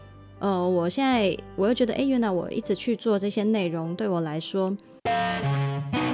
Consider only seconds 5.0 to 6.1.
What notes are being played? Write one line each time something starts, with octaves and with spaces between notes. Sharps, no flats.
A4 F5
C#3
B3 D#4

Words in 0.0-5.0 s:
呃，我现在我又觉得，哎，原来我一直去做这些内容，对我来说